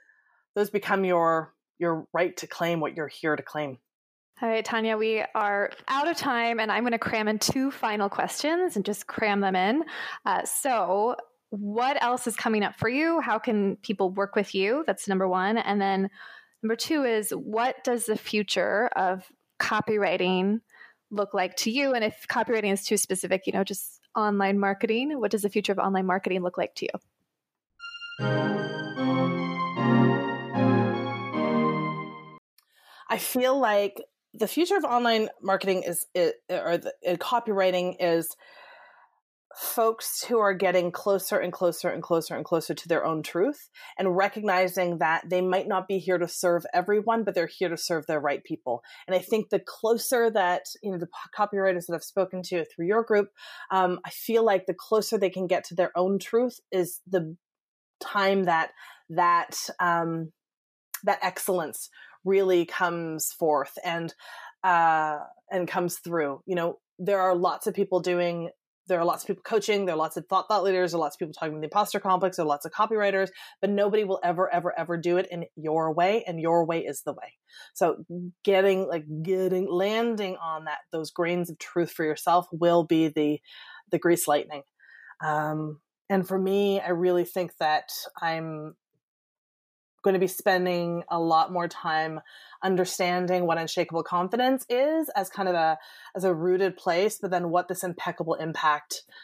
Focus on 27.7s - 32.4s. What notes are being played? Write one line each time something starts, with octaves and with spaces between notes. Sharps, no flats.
F6
C3 D#3 G#3 D#4 G6
G6
C3 F3 C4 C#6
C6
C3 G3 A#3 C#4 F4 A#5
A#2 G3 C4 F4 G#5
C#6
D#3 G3 A#3 D#4 C6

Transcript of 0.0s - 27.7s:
those become your your right to claim what you're here to claim. All right, Tanya, we are out of time, and I'm going to cram in two final questions and just cram them in. Uh, so, what else is coming up for you? How can people work with you? That's number one. And then number two is what does the future of copywriting look like to you? And if copywriting is too specific, you know, just online marketing, what does the future of online marketing look like to you?